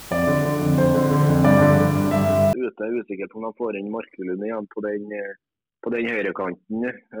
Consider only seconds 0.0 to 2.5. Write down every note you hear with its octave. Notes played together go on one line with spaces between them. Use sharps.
F2 D5
D3
D3
F2
F2 C5
D3
D3
F2
G2 D5
D3
D3
G2
G2 E5
D3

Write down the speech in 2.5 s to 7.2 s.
ute. Usikker på om de får inn Markelund igjen på den, på den høyrekanten.